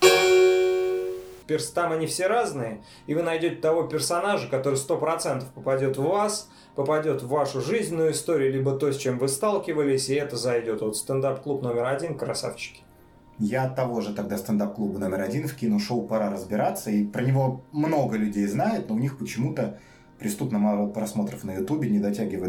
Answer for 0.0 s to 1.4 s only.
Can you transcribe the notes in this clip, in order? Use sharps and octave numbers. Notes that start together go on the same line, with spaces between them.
F#4 A#4 C#5 G5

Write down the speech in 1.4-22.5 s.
перс, там они все разные, и вы найдете того персонажа, который сто процентов попадет в вас, попадет в вашу жизненную историю, либо то, с чем вы сталкивались, и это зайдет. Вот стендап-клуб номер один, красавчики. Я от того же тогда стендап-клуба номер один в киношоу «Пора разбираться», и про него много людей знает, но у них почему-то преступно мало просмотров на ютубе, не дотягивая